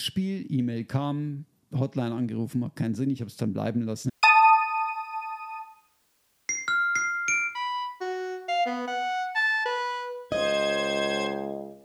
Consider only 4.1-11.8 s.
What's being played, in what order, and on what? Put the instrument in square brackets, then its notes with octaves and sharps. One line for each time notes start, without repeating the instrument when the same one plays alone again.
[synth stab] A5 D#6 D#7
[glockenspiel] C7
F6
C7
D7
[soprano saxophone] B5
F#4
F5
B3
F#5
A5
B4
[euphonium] C#2 [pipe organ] C5 G#6 [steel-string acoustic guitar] D#5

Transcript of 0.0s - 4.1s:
Spiel, E-Mail kam, Hotline angerufen, hat keinen Sinn. Ich habe es dann bleiben lassen,